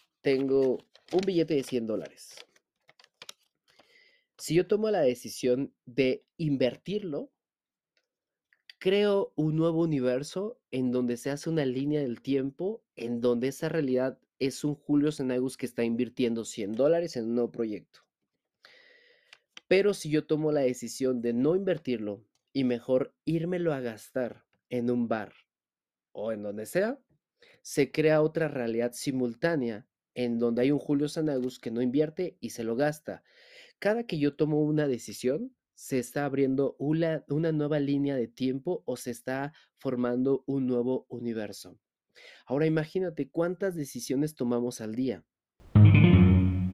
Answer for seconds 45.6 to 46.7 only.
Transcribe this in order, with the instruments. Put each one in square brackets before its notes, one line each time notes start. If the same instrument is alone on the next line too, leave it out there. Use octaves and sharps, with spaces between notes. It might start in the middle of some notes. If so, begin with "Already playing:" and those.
[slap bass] G#2
D#3
D3
F3
F#2